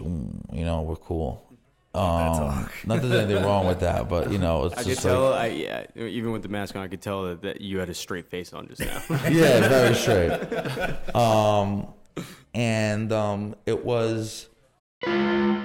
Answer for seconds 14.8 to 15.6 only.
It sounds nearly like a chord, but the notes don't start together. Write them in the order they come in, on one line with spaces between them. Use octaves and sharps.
B4 F4 G#3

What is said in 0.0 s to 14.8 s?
Mm, you know, we're cool. Um, not that there's anything wrong with that, but you know, it's I could just tell, like, I, yeah, even with the mask on, I could tell that, that you had a straight face on just now. yeah, very straight. Um, and um, it was